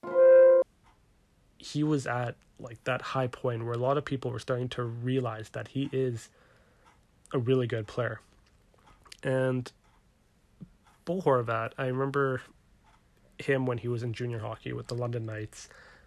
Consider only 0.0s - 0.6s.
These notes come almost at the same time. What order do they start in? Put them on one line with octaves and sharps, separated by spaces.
F4 C5 B4